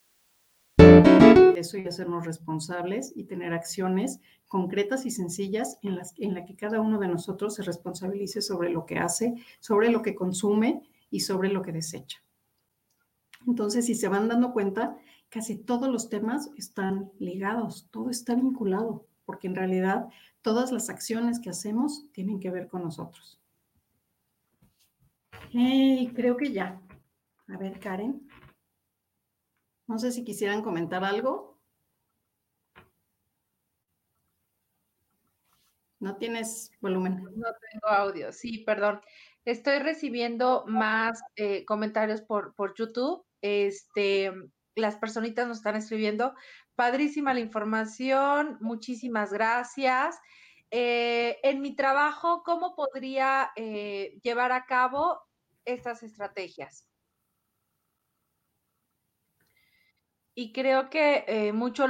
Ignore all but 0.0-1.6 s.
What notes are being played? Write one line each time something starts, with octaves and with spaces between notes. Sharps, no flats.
F2 F3 G3 D4 A4 C#5
F#3 C#4 D#4 E4
A#3 C#4 E4 G#4 A4
F#4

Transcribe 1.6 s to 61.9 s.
eso y hacernos responsables y tener acciones concretas y sencillas en las en la que cada uno de nosotros se responsabilice sobre lo que hace, sobre lo que consume y sobre lo que desecha. Entonces, si se van dando cuenta, casi todos los temas están ligados, todo está vinculado, porque en realidad todas las acciones que hacemos tienen que ver con nosotros. Hey, creo que ya. A ver, Karen. No sé si quisieran comentar algo. No tienes volumen. No tengo audio, sí, perdón. Estoy recibiendo más eh, comentarios por, por YouTube este, las personitas nos están escribiendo. Padrísima la información, muchísimas gracias. Eh, en mi trabajo, ¿cómo podría eh, llevar a cabo estas estrategias? Y creo que eh, mucho